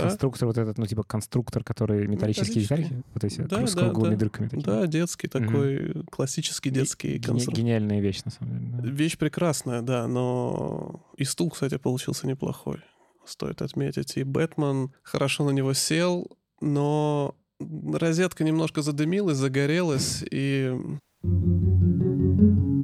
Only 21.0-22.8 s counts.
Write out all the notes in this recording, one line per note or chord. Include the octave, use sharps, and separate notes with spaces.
F#2 F3
F#2 F3
F#2 F#3
C#3 F3
C#3 F#3
F#2 F#3
F#2 G#3
C#3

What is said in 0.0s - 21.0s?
А конструктор вот этот, ну, типа конструктор, который металлические детальки? Вот эти да, с круглыми да, дырками такие? Да, детский такой, угу. классический детский Ге- конструктор. Гениальная вещь, на самом деле. Да. Вещь прекрасная, да, но и стул, кстати, получился неплохой, стоит отметить. И Бэтмен хорошо на него сел, но розетка немножко задымилась, загорелась, и